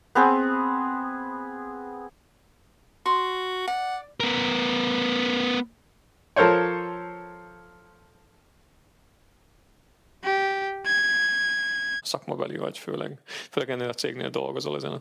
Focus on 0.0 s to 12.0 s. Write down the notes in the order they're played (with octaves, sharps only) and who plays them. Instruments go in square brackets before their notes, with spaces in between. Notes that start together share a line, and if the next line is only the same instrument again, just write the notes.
[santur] B3 C4 G#4
[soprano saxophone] F#4 [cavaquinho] C6
[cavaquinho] D5 [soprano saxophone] F#5
[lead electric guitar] B3 A#4
[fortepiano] F3 A4 A#4 C5 C#5
[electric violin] G4
G#6